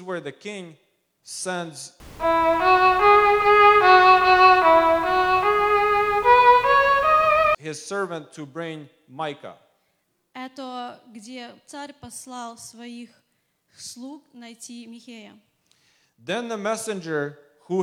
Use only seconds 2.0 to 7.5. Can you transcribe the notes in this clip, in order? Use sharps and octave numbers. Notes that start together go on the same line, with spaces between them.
E4
F#4
G#4
G#4
F#4
F#4
E4
F#4
G#4
B4
C#5
D#5